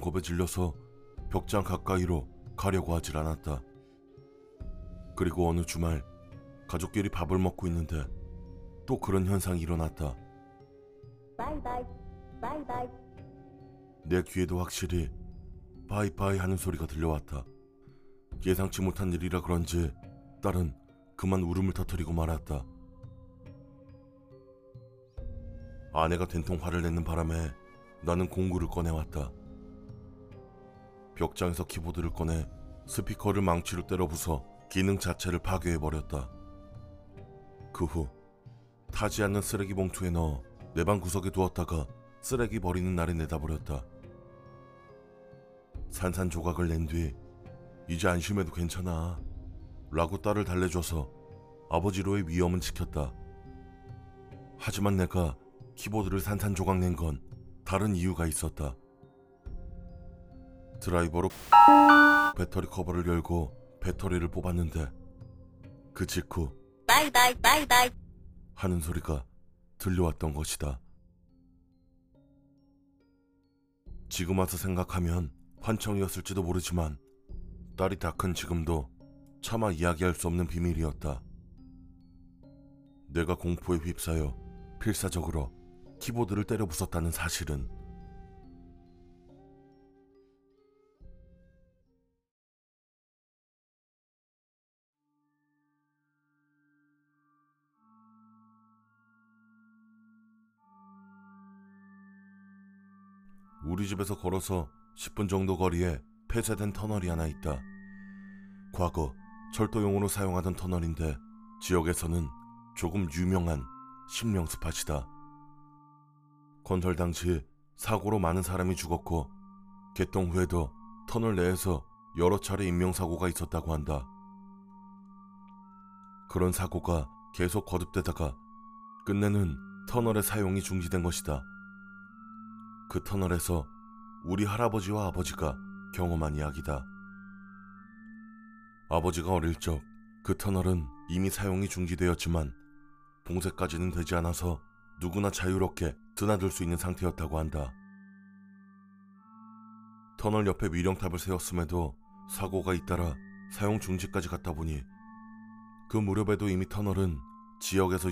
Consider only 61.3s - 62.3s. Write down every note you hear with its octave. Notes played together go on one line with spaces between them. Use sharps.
G#5 A#5 E6
D4
D6 F#6